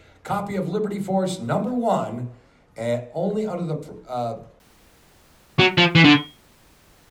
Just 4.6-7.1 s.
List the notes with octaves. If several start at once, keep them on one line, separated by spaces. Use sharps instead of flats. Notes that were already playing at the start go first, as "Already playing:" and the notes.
F#3
F3
E3
D3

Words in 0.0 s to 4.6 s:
copy of Liberty Force number one, and only under the uh,